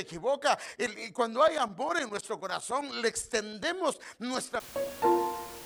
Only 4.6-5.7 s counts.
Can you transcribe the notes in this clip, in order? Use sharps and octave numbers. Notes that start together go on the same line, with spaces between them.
C#5
F4 A#4 A5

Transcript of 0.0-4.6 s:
equivoca, y cuando hay amor en nuestro corazón, le extendemos nuestra